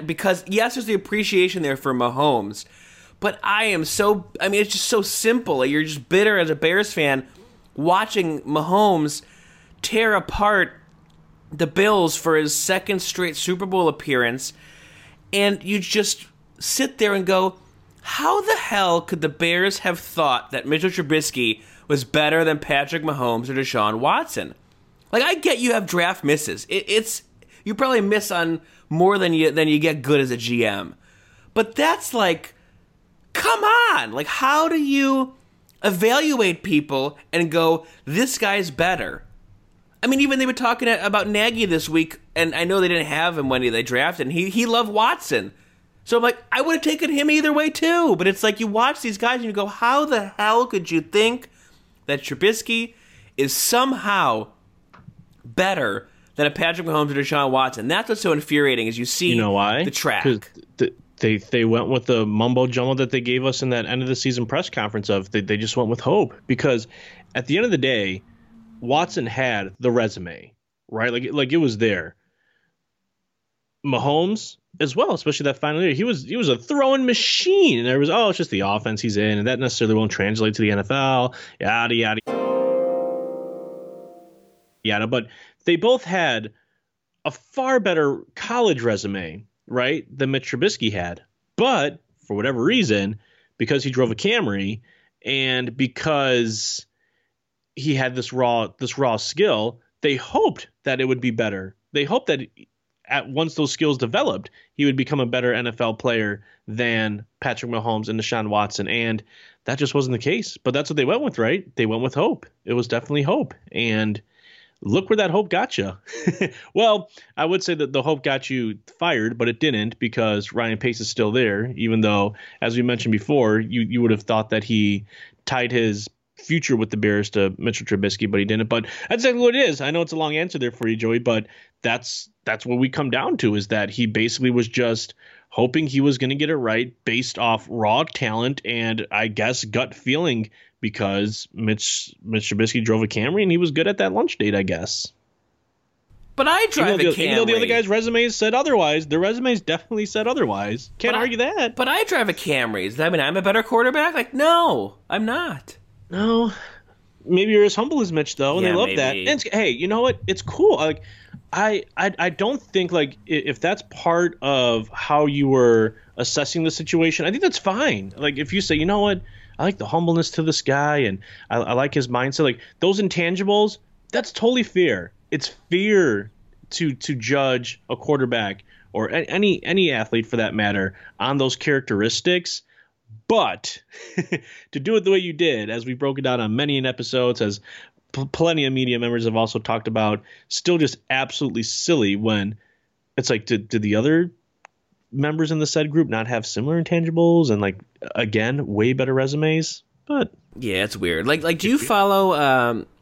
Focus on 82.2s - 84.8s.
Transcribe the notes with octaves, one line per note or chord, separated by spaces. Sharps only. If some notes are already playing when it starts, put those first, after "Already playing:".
E3 F3 G3 A#3 C4 D#4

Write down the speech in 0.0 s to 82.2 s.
because yes, there's the appreciation there for Mahomes, but I am so, I mean, it's just so simple. You're just bitter as a Bears fan watching Mahomes tear apart the Bills for his second straight Super Bowl appearance. And you just sit there and go, how the hell could the Bears have thought that Mitchell Trubisky was better than Patrick Mahomes or Deshaun Watson? Like, I get you have draft misses. It, it's you probably miss on more than you than you get good as a GM, but that's like come on! Like, how do you evaluate people and go, this guy's better? I mean, even they were talking about Nagy this week, and I know they didn't have him when they drafted, and he, he loved Watson. So I'm like, I would have taken him either way too. But it's like you watch these guys and you go, how the hell could you think that Trubisky is somehow better than a Patrick Mahomes or Deshaun Watson? That's what's so infuriating is you see you know why? the track. The, they they went with the mumbo jumbo that they gave us in that end of the season press conference of they, they just went with hope. Because at the end of the day Watson had the resume right? Like like it was there. Mahomes as well especially that final year he was he was a throwing machine. And there was oh it's just the offense he's in and that necessarily won't translate to the NFL yada yada